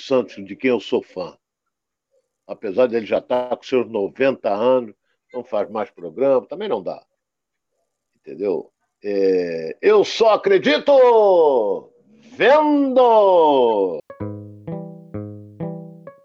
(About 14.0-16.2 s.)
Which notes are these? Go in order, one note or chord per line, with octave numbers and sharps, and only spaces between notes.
C#5
G#2 B4
E3 G3
G#2
E3 G3
C#5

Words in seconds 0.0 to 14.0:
Santos, de quem eu sou fã. Apesar dele já estar tá com seus 90 anos, não faz mais programa, também não dá. Entendeu? É, eu só acredito vendo!